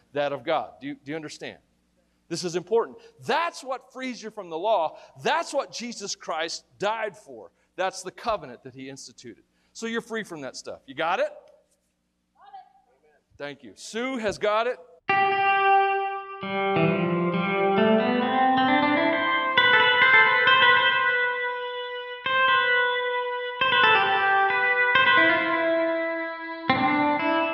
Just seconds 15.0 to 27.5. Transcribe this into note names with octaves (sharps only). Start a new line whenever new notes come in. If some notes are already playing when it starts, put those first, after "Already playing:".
G4
G4
G3
E3
F3
G3
A3
B3
C4
C4
D4
D4
E4
C5
B4
A4
B4
C5
A4
B4
C5
B4
C5
B4
C5
B4
C5
B4
A4
G4
G4
B4
C5
B4
E4
F4
E4
C4
D4
E4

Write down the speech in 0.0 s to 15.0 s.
that of God. Do you, do you understand? This is important. That's what frees you from the law. That's what Jesus Christ died for. That's the covenant that he instituted. So you're free from that stuff. You got it? Got it. Thank you. Sue has got it.